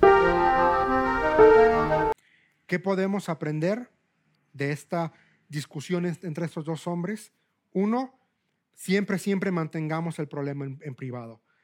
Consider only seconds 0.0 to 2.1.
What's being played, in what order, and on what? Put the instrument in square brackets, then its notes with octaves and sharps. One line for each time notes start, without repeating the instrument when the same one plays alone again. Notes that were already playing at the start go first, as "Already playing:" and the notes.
[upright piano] G4 [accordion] A#4
[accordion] F3
C4
F3
C4
C4
A#4
D#4
[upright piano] A4 [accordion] A#4
[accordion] A#3
D#3
D#4